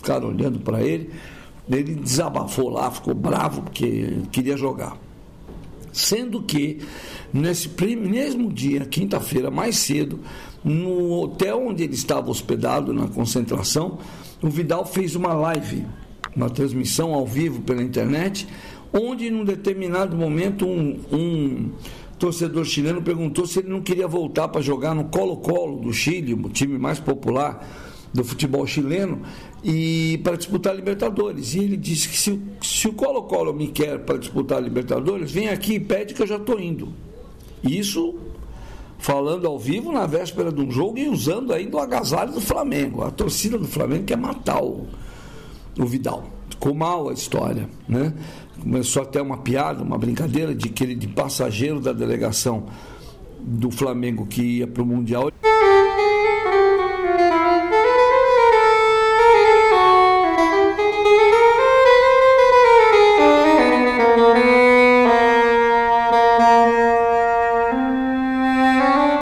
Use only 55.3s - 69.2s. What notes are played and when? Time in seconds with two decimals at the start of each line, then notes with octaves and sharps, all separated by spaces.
55.44 A4
55.62 G4
55.98 G#4
56.24 A4
56.46 F#4
56.51 G4
56.78 F#4
57.04 F4
57.18 F4
57.31 E4
57.45 F4
57.71 A4
57.85 B4
57.98 B4
58.11 C5
58.24 B4
58.38 A#4
58.52 A4
59.19 A#4
59.34 G#4
59.45 A4
59.72 F#4
60.24 E4
60.38 E4
60.52 G4
60.78 G#4
60.92 G#4
61.05 G#4
61.18 A4
61.32 A#4
61.59 C5
61.85 B4
62.03 C5
62.21 C5
62.38 B4
62.52 B4
62.65 A#4
62.79 A4
62.93 G#4
63.19 D4
63.45 D#4
63.59 B3
63.72 B3
63.86 B3
63.99 A#3
64.17 A#3
64.34 B3
65.06 A#3
66.12 A#3
66.40 A#3
66.66 A#3
67.72 C4
68.80 C#4
68.97 D4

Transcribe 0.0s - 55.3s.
ficaram olhando para ele. Ele desabafou lá, ficou bravo porque queria jogar. Sendo que nesse mesmo dia, quinta-feira, mais cedo, no hotel onde ele estava hospedado, na concentração, o Vidal fez uma live, uma transmissão ao vivo pela internet, onde num determinado momento um, um torcedor chileno perguntou se ele não queria voltar para jogar no Colo-Colo do Chile, o time mais popular do futebol chileno, e para disputar a Libertadores. E ele disse que se, se o Colo-Colo me quer para disputar a Libertadores, vem aqui e pede que eu já estou indo. Isso falando ao vivo na véspera de um jogo e usando ainda o agasalho do Flamengo. A torcida do Flamengo quer matar o, o Vidal. Ficou mal a história, né? Começou até uma piada, uma brincadeira de que ele de passageiro da delegação do Flamengo que ia para o Mundial,